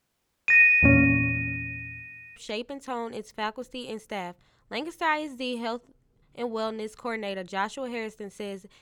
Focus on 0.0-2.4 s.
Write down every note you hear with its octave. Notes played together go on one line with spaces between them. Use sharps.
A#6 D#7
E2 A#2 C#4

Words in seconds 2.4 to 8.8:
shape and tone its faculty and staff. Lancaster ISD Health and Wellness Coordinator Joshua Harrison says